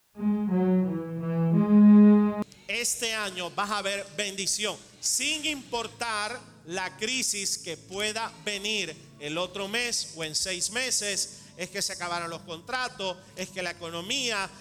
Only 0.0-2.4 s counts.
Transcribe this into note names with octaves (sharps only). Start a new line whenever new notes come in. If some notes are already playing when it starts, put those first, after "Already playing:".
G#3
F#3
E3
E3
G#3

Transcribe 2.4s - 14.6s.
Este año vas a ver bendición, sin importar la crisis que pueda venir el otro mes o en seis meses es que se acabaron los contratos, es que la economía,